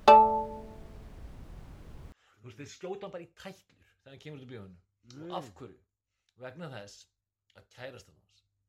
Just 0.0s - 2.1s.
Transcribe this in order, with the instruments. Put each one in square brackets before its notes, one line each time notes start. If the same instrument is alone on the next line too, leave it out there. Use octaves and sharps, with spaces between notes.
[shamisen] A3 D5 A5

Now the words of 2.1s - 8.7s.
Þú veist þeir skjóta hann bara í tætlur þegar hann kemur út úr bíóinu. Nei. af hverju? vegna þess að kærastan hans